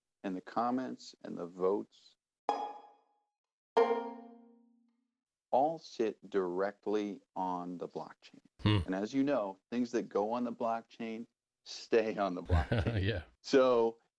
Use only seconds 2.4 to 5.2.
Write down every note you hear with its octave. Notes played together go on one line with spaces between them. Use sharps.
G#5
A#3 C4 A#4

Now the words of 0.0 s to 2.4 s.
and the comments and the votes